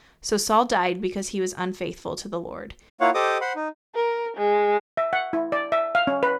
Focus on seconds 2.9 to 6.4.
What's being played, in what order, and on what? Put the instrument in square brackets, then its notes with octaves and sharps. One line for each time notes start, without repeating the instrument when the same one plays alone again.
[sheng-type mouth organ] A#3 E4 F4 C#5 F5 F#5
G4 A4 C5 D#5 D6 D#6
C5 F#5 B5 C6
D#4
[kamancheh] A#4
G#3
[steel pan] E5
F#5
E4
D5
E5
F5
C#4
B4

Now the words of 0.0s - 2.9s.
So Saul died because he was unfaithful to the Lord.